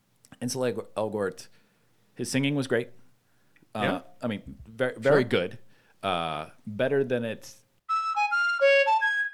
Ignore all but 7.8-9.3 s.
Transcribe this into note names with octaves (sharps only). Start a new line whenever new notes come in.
E6
G#5
F6
C#5
A5
G#6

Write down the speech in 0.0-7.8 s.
Ansel Elg- Elgort, his singing was great. Uh, Yeah. I mean, very very Sure. good. Uh, better than it.